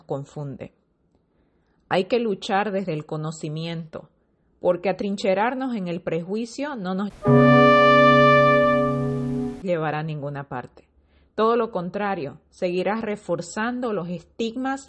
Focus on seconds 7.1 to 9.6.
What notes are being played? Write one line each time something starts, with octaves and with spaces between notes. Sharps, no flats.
C#3 B3 G#4 D5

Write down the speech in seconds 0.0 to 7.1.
confunde. Hay que luchar desde el conocimiento, porque atrincherarnos en el prejuicio no nos